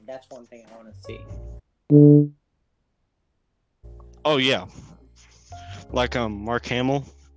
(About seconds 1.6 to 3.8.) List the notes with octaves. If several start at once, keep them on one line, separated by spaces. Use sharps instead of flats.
D3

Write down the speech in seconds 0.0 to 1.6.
That's one thing I want to see.